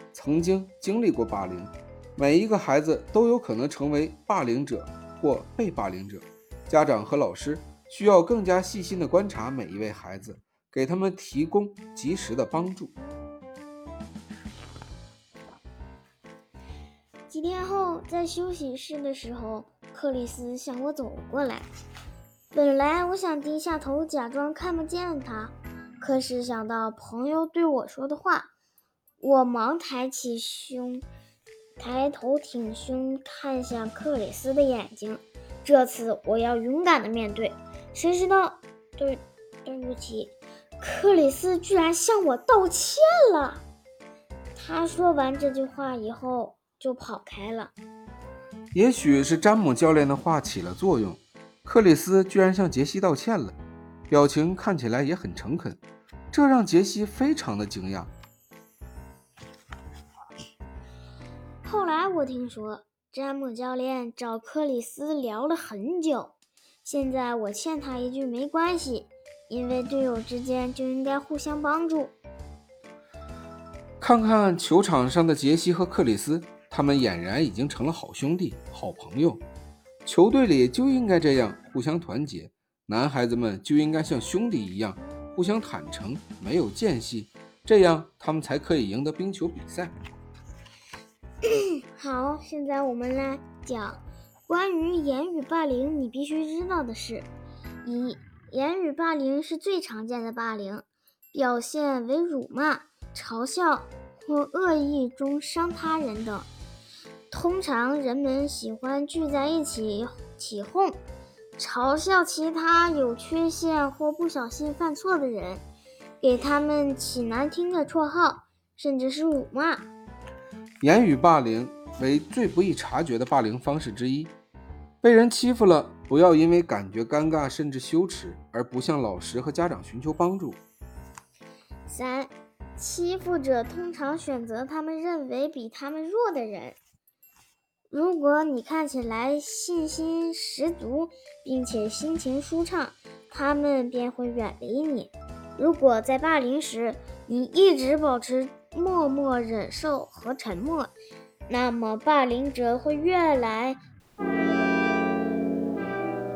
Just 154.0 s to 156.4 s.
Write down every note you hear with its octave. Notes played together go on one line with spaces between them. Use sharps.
F#2 C#3 E3 A3 E4 G4
B1 B2 G3 E4 G4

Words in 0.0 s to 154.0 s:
曾经经历过霸凌，每一个孩子都有可能成为霸凌者或被霸凌者。家长和老师需要更加细心地观察每一位孩子，给他们提供及时的帮助。几天后，在休息室的时候，克里斯向我走过来。本来我想低下头，假装看不见他。可是想到朋友对我说的话，我忙抬起胸，抬头挺胸看向克里斯的眼睛。这次我要勇敢的面对。谁知道，对，对不起，克里斯居然向我道歉了。他说完这句话以后就跑开了。也许是詹姆教练的话起了作用，克里斯居然向杰西道歉了，表情看起来也很诚恳。这让杰西非常的惊讶。后来我听说，詹姆教练找克里斯聊了很久。现在我欠他一句没关系，因为队友之间就应该互相帮助。看看球场上的杰西和克里斯，他们俨然已经成了好兄弟、好朋友。球队里就应该这样互相团结，男孩子们就应该像兄弟一样。互相坦诚，没有间隙，这样他们才可以赢得冰球比赛。好，现在我们来讲关于言语霸凌你必须知道的事。一、言语霸凌是最常见的霸凌，表现为辱骂、嘲笑或恶意中伤他人等。通常人们喜欢聚在一起起哄。嘲笑其他有缺陷或不小心犯错的人，给他们起难听的绰号，甚至是辱骂。言语霸凌为最不易察觉的霸凌方式之一。被人欺负了，不要因为感觉尴尬甚至羞耻而不向老师和家长寻求帮助。三，欺负者通常选择他们认为比他们弱的人。如果你看起来信心十足，并且心情舒畅，他们便会远离你。如果在霸凌时你一直保持默默忍受和沉默，那么霸凌者会越来